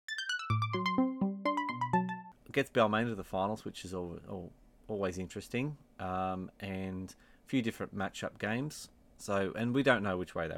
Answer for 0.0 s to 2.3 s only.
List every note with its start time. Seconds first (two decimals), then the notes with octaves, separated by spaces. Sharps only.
0.08 A6
0.18 G6
0.29 F#6
0.39 E6
0.50 A2 D6
0.62 D6
0.73 F#3 C6
0.86 C6
0.98 C4
1.21 G3
1.45 D4 C6
1.57 B5
1.69 B2 C6
1.81 B5
1.93 F#3 A5
2.09 A5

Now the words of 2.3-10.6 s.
gets Balmain to the finals, which is all, all, always interesting, um, and a few different matchup games. So and we don't know which way they